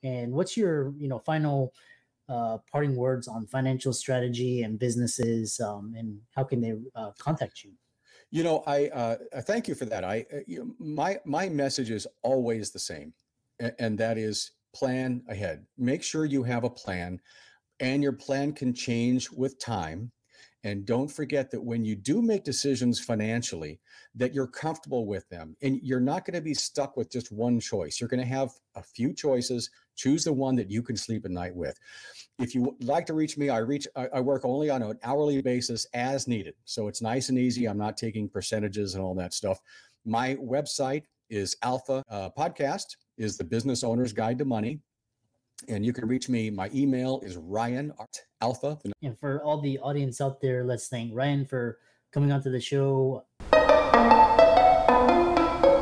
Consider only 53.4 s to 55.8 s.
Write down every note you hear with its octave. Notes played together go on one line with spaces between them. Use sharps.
D#5
D5
A#3
A5
E5
F#5
B3
F4
E4
C#5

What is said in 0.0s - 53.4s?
And what's your you know final uh, parting words on financial strategy and businesses, um, and how can they uh, contact you? You know, I uh, thank you for that. I uh, you my my message is always the same, and that is plan ahead. Make sure you have a plan, and your plan can change with time. And don't forget that when you do make decisions financially, that you're comfortable with them. And you're not going to be stuck with just one choice. You're going to have a few choices. Choose the one that you can sleep at night with. If you like to reach me, I reach I, work only on an hourly basis as needed. So it's nice and easy. I'm not taking percentages and all that stuff. My website is Alpha uh, Podcast is the business owner's guide to money and you can reach me. My email is Ryan Art Alpha. And for all the audience out there, let's thank Ryan for coming onto the show